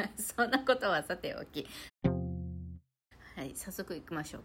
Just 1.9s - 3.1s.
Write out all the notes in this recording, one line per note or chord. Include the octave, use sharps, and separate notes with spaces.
E2 C3 F3 C4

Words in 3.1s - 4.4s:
はい、早速行きましょう。